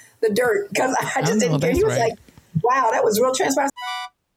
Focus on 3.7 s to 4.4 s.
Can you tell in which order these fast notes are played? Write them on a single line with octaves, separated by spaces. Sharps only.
B5 F#5 D6